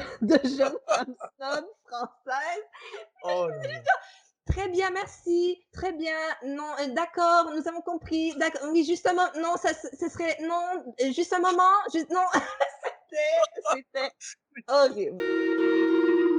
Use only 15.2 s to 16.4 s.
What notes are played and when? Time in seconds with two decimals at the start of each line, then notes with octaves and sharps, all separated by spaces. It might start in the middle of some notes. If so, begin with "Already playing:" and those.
Already playing: E4 F#4 A#4
15.58 E4 F#4 A#4
15.89 F4 A#4
16.21 D#4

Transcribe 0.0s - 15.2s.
de jeune femme snob française. Oh, Très bien, merci. Très bien. Non, euh, d'accord, nous avons compris. D'accord. Oui, justement, non, ça, ce serait, non, juste un moment. Juste, non, c'était, c'était horrible.